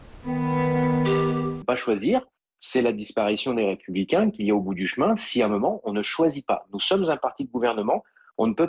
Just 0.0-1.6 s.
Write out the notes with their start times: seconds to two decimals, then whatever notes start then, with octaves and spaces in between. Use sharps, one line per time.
0.24 D#3 B3
1.05 G4